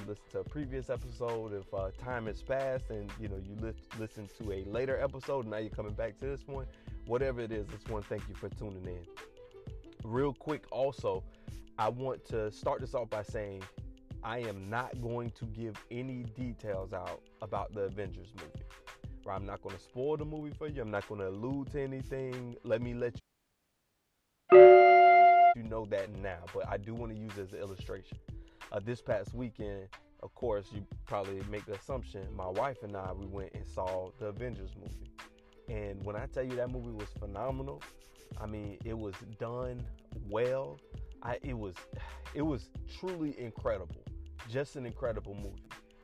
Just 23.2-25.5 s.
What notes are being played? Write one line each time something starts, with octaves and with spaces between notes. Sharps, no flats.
F#4 D5 F5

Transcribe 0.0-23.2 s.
if you listen to a previous episode, if uh, time has passed and you know you li- listen to a later episode, and now you're coming back to this one, whatever it is, I just want to thank you for tuning in. Real quick, also, I want to start this off by saying I am not going to give any details out about the Avengers movie. I'm not going to spoil the movie for you. I'm not going to allude to anything. Let me let